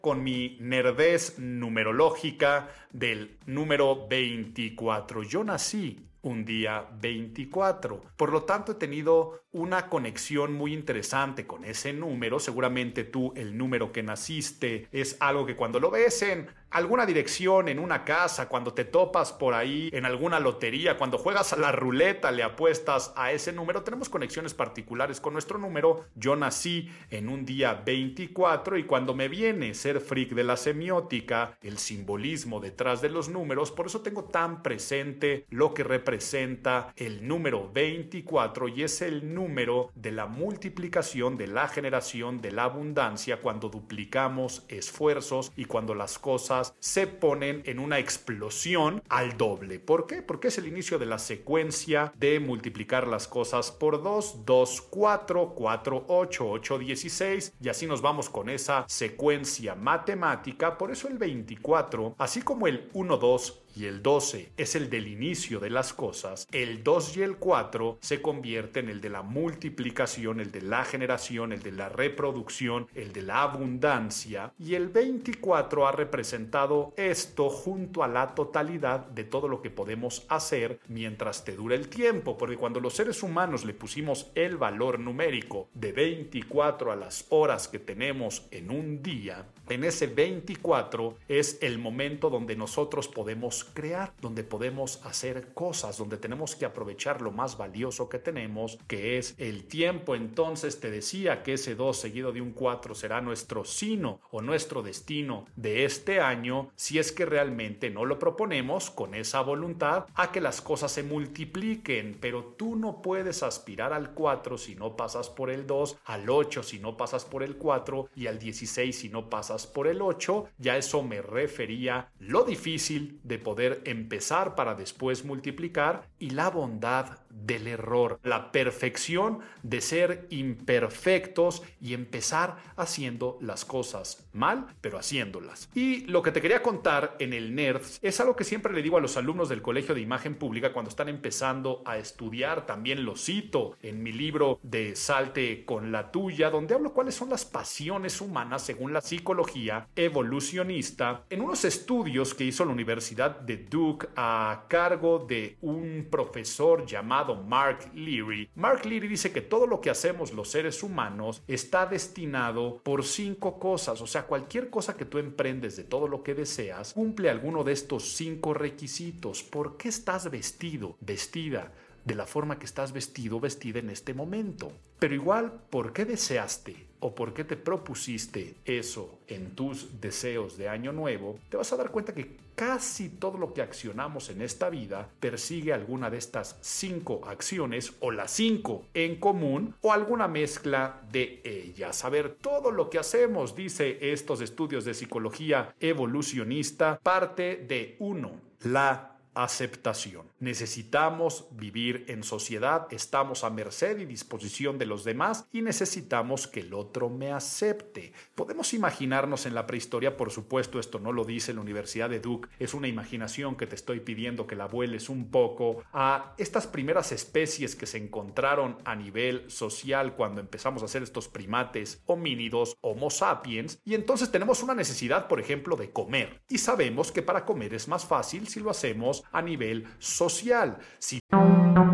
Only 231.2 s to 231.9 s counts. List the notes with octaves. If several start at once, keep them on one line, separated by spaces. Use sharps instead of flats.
F3 G3
F#3